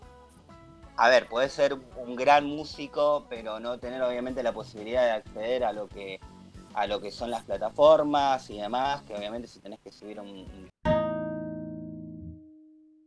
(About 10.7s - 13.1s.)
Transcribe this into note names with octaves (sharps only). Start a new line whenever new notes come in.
E2 A2 D#4